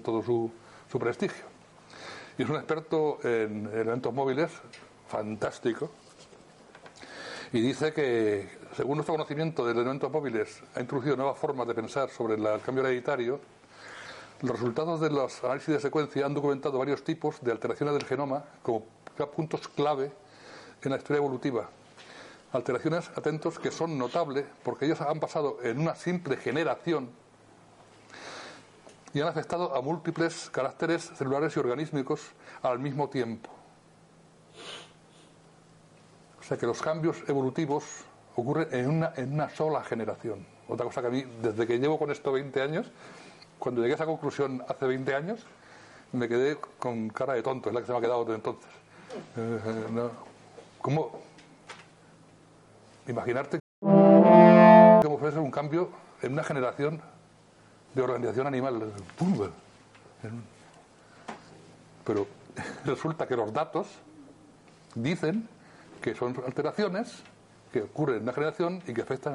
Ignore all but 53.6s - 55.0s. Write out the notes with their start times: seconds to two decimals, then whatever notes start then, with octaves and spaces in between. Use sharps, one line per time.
53.84 E3 G3
54.20 F3 A3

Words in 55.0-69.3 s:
cómo fue un cambio en una generación de organización animal. Pero resulta que los datos dicen que son alteraciones que ocurren en una generación y que afectan